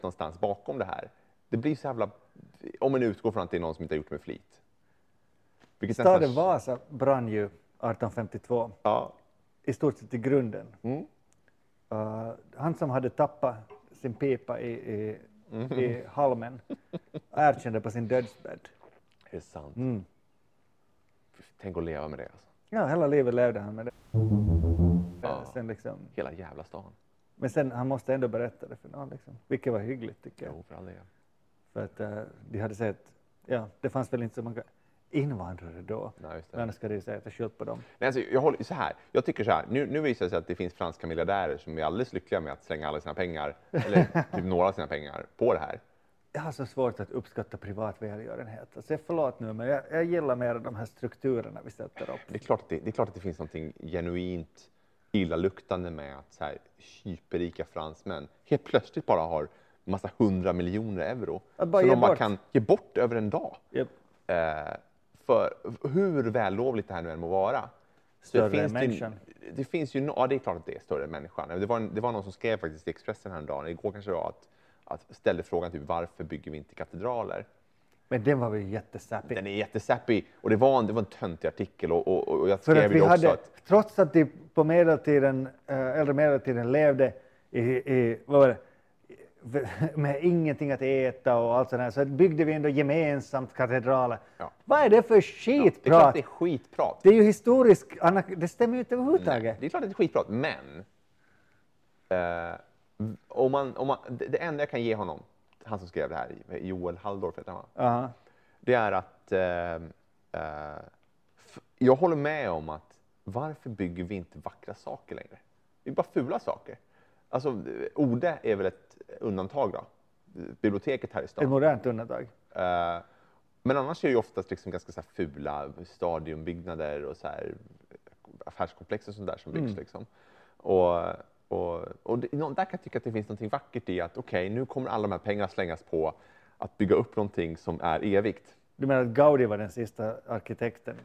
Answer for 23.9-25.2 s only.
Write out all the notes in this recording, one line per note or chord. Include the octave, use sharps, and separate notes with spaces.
A2
G#2
E2
E2
F2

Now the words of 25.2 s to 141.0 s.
Ja. Sen liksom, Hela jävla stan. men sen han måste ändå berätta det för någon, liksom, vilket var hyggligt tycker jag. Jo, för all del. För att eh, de hade sett, ja, det fanns väl inte så många invandrare då. Nej. Men ska det är skylt på dem. Nej, alltså, jag, håller, så här, jag tycker så här, nu, nu visar det sig att det finns franska miljardärer som är alldeles lyckliga med att slänga alla sina pengar, eller typ några av sina pengar, på det här. Jag har så svårt att uppskatta privat välgörenhet. Alltså, jag förlåt nu, men jag, jag gillar mer de här strukturerna vi sätter upp. Det är klart att det, det, är klart att det finns något genuint illaluktande med att så här, hyperrika fransmän helt plötsligt bara har massa hundra miljoner euro Att bara som de bara bort. kan ge bort över en dag. Japp. Eh, för hur vällovligt det här nu än må vara. Större finns det, människan. det finns ju, ja det är klart att det är större än människan. Det var, det var någon som skrev faktiskt i Expressen häromdagen, igår kanske det var, att, att ställde frågan typ varför bygger vi inte katedraler? Men den var väl jättesappig. Den är jättesappig och det var en, det var en töntig artikel och, och, och jag För skrev att ju vi också hade, att trots att de på medeltiden, äh, äldre medeltiden levde i, i vad var det, med ingenting att äta och allt sånt där, så byggde vi ändå gemensamt katedraler. Ja. Vad är det för det är klart skitprat? det är skitprat. det är ju historiskt, det stämmer ju inte överhuvudtaget. Det är klart det är skitprat, men eh, om man, om man, det, det enda jag kan ge honom, han som skrev det här, Joel Halldorf heter han va? Aha. det är att eh, eh, jag håller med om att varför bygger vi inte vackra saker längre? Det är bara fula saker. Alltså, Ode är väl ett undantag då, biblioteket här i Ett stan. modernt undantag. Eh, men annars är det ju oftast liksom ganska så fula stadionbyggnader och så här affärskomplex och sånt där som byggs. Liksom. Och, och, och det, där kan jag tycka att det finns något vackert i att okej, nu kommer alla de här pengarna slängas på att bygga upp någonting som är evigt. Du menar att Gaudi var den sista arkitekten?